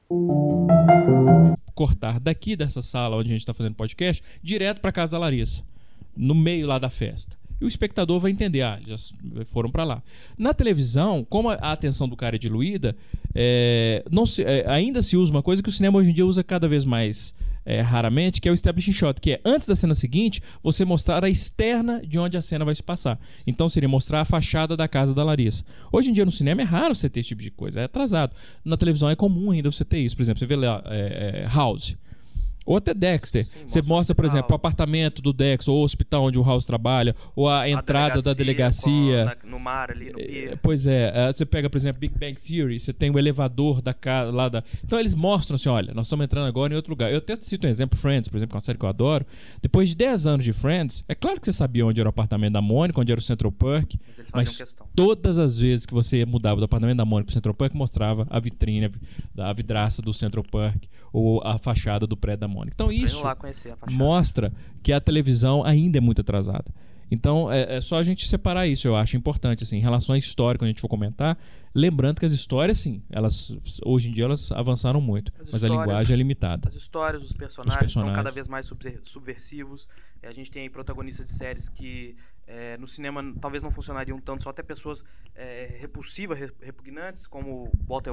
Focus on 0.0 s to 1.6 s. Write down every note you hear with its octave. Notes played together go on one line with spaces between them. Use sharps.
F3
D3
F2
E2 E5
F3 F5
C3
E2 F5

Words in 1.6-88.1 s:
cortar daqui dessa sala onde a gente está fazendo podcast direto para casa da Larissa, no meio lá da festa. E o espectador vai entender, ah, já foram para lá. Na televisão, como a atenção do cara é diluída, é, não se, é, ainda se usa uma coisa que o cinema hoje em dia usa cada vez mais é, raramente, que é o establishing shot, que é antes da cena seguinte, você mostrar a externa de onde a cena vai se passar. Então seria mostrar a fachada da casa da Larissa. Hoje em dia no cinema é raro você ter esse tipo de coisa, é atrasado. Na televisão é comum ainda você ter isso. Por exemplo, você vê lá é, é House. Ou até Dexter. Sim, você mostra, por exemplo, o apartamento do Dexter, ou o hospital onde o House trabalha, ou a, a entrada delegacia, da delegacia. Na, no mar ali, no pier. É, pois é, é, você pega, por exemplo, Big Bang Theory, você tem o elevador da casa lá da. Então eles mostram assim: olha, nós estamos entrando agora em outro lugar. Eu até cito um exemplo, Friends, por exemplo, que é uma série que eu adoro. Depois de 10 anos de Friends, é claro que você sabia onde era o apartamento da Mônica, onde era o Central Park. Mas, mas todas as vezes que você mudava do apartamento da Mônica pro Central Park, mostrava a vitrine, a vidraça do Central Park, ou a fachada do prédio da Mônica. Então isso mostra que a televisão ainda é muito atrasada. Então é, é, só a gente separar isso, eu acho importante assim, em relação à história quando a gente for comentar, lembrando que as histórias sim, elas hoje em dia elas avançaram muito, as mas a linguagem é limitada. As histórias, os personagens, os personagens. estão cada vez mais subversivos. A gente tem protagonistas de séries que é, no cinema talvez não funcionariam tanto, só até pessoas é, repulsivas, repugnantes, como Walter